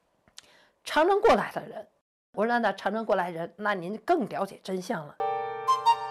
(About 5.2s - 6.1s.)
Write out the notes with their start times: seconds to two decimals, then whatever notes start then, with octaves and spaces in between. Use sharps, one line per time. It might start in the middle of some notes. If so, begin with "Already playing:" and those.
Already playing: A4 A#4 D5 G5
5.68 C6
5.86 A#5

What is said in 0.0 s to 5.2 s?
长征过来的人。我说那那长征过来人，那您更了解真相了。